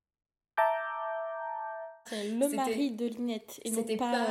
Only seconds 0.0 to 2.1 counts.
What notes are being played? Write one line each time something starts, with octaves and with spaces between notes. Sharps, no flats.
E5 A5 A#5 D6 G6